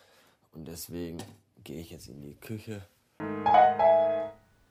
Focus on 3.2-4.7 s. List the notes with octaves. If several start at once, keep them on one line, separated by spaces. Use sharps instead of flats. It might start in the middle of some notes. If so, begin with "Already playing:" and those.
Already playing: G#2 D#3 A3
G#5
D#5 F#5
E5 G#5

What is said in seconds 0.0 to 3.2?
Und deswegen gehe ich jetzt in die Küche